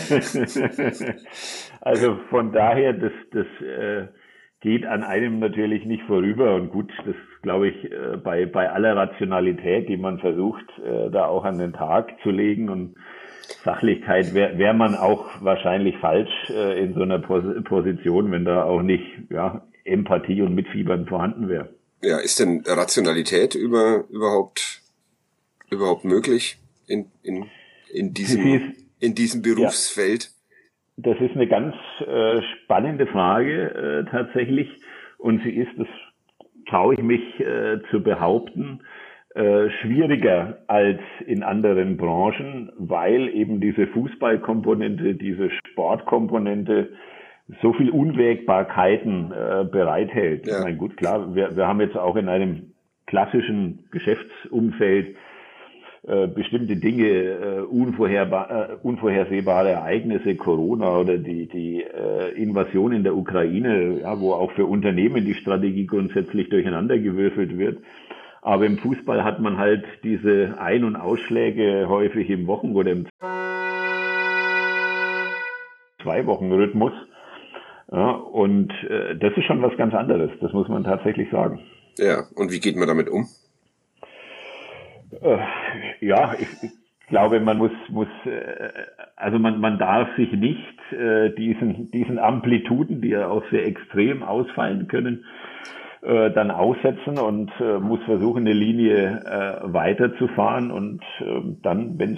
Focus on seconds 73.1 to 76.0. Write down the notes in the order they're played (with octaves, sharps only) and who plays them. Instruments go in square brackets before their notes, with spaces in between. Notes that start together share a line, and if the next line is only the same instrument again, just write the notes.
[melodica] F#3 [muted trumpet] B4